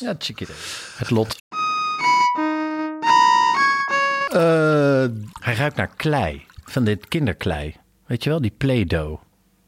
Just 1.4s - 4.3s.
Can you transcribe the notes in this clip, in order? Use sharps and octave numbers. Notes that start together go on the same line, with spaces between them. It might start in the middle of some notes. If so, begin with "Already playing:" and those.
D#6
B5 C#7
D#4
A#5 B5
C#6 G#6
C#5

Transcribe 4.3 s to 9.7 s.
Eh, Hij ruikt naar klei. Van dit kinderklei. Weet je wel, die Play-Doh.